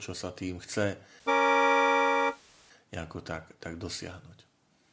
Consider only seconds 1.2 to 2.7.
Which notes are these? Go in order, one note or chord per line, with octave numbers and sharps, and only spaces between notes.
C#4 A#4 D6